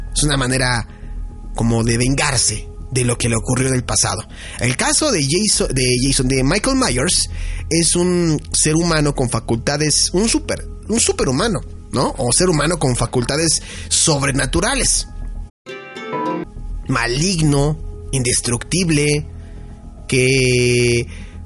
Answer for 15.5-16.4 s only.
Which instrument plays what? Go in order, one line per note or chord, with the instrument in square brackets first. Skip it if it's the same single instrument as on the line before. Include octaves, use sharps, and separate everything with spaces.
[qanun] C4 G4 D5
A#3 A4
[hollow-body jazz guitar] D3 D#3 B4
[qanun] F3 G4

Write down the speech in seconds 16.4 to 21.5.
Maligno, indestructible, que